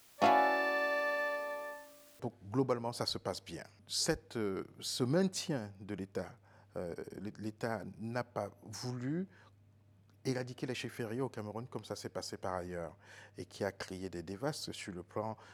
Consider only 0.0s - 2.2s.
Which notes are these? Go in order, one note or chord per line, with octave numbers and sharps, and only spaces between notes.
A3 C#4 E4 F#4 B4 D5 F5 A5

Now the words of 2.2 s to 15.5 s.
globalement ça se passe bien. Euh, ce maintien de l'État, euh, l'État n'a pas voulu éradiquer les chefferies au Cameroun comme ça s'est passé par ailleurs et qui a créé des dévastes sur le plan